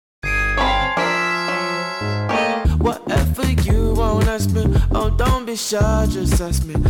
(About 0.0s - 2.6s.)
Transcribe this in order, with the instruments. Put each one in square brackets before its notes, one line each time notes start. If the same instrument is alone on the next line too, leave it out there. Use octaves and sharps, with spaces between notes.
[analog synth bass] G1 [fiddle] D#6 [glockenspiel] G#6 C7 D7
[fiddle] C4 F5 [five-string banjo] C#5 B5 [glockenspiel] G#5 A5 C6
[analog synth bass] F3 [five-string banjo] D4 A#4 [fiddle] E5 [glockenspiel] F6
[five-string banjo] F#3
[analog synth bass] G#2
[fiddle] A3 D#5 [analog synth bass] A#3 [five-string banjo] G4 C#5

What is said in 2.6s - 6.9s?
Whatever you want, ask me. Oh, don't be shy, just ask me.